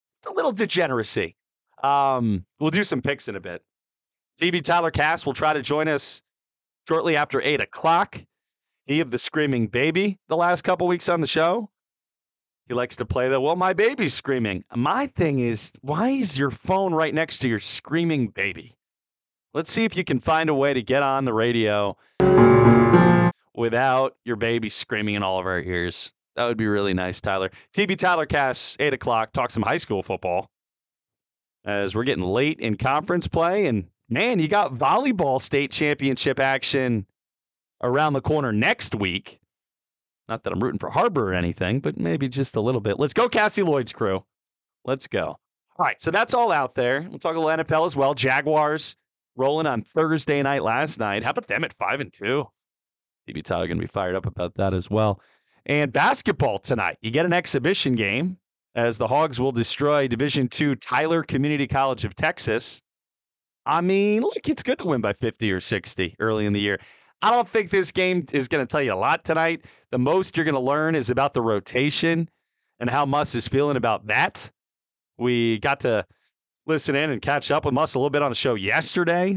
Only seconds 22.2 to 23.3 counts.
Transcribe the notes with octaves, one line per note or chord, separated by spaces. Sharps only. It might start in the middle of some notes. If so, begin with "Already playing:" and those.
Already playing: C#2 F#3
A#2
A#2
F3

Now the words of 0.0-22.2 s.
a little degeneracy. Um, we'll do some picks in a bit. TB Tyler Cass will try to join us shortly after eight o'clock. He of the screaming baby the last couple weeks on the show. He likes to play the well, my baby's screaming. My thing is, why is your phone right next to your screaming baby? Let's see if you can find a way to get on the radio